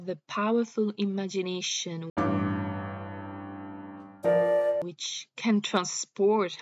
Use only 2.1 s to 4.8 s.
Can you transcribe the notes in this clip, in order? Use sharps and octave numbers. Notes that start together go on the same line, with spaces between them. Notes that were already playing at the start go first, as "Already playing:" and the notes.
A1 G2 D6
F3 A#4 D5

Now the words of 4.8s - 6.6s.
which can transport